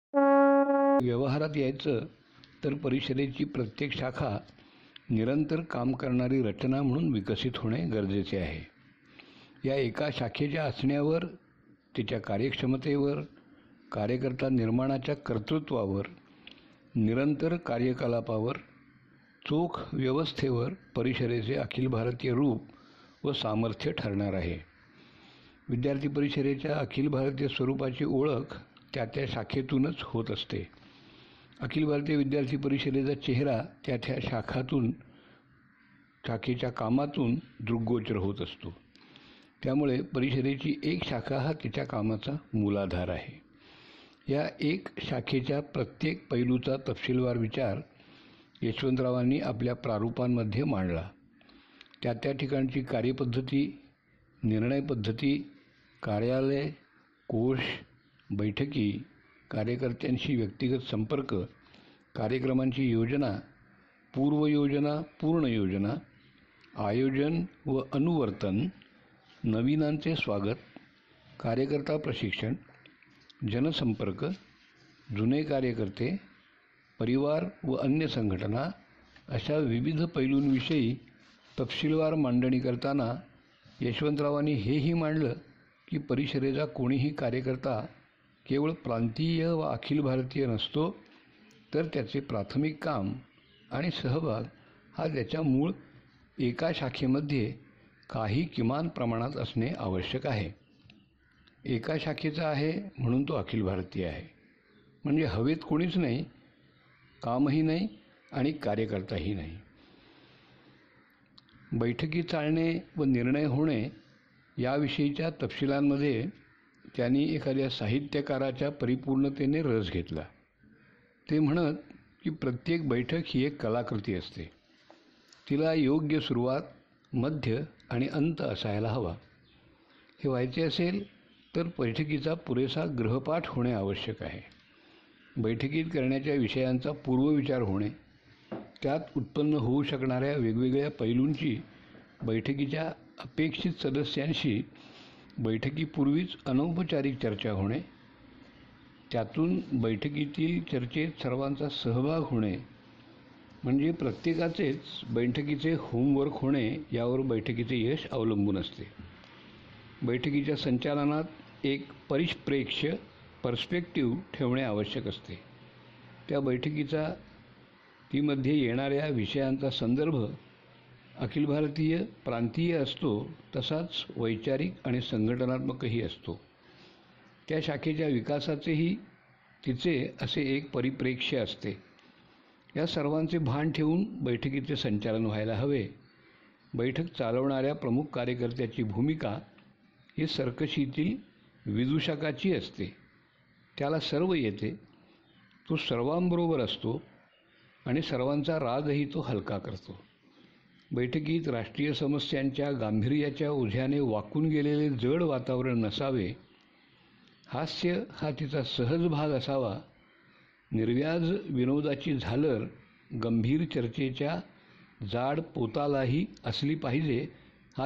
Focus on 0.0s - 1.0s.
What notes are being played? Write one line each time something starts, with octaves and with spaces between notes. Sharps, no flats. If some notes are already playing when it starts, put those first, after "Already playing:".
C#4
C#4